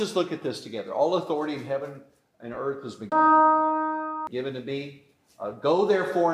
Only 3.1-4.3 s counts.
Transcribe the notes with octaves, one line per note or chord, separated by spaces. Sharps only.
D#4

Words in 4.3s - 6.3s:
given to me. Uh, Go therefore